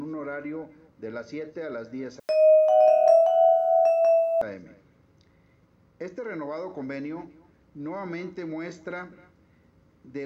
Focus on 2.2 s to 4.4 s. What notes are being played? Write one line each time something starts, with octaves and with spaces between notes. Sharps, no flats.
D#5
F#5
D#5
E5
E5
F#5
E5
E5